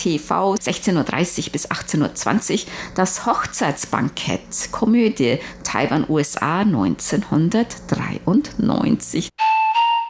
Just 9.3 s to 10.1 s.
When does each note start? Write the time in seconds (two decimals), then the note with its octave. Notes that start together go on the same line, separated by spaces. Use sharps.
9.39 A5
9.74 A#5